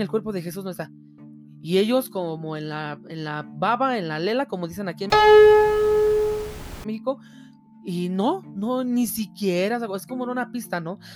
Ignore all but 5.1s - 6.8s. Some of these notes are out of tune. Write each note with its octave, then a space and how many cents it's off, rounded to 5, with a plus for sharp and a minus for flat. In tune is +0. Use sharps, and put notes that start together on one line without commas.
G#4 +40